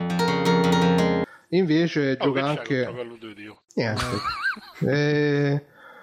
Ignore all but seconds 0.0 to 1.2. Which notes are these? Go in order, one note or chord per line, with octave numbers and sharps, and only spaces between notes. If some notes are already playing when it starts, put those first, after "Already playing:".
Already playing: F2
F3
A#4
C#3
F2 A#4
F2
A#4
F3
G#3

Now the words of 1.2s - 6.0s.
Invece oh, gioca anche... Niente. e...